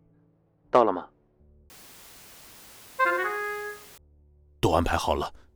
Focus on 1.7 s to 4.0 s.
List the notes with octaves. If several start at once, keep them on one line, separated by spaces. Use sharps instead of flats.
C5
F4
C5
F#4
G#4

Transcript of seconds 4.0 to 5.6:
都安排好了，